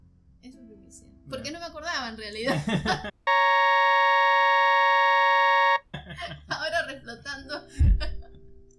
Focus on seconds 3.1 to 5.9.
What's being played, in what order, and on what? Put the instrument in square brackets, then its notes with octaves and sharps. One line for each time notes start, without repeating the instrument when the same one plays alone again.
[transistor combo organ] C#5 A#5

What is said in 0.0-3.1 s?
Es una primicia. Porque Bien. no me acordaba en realidad.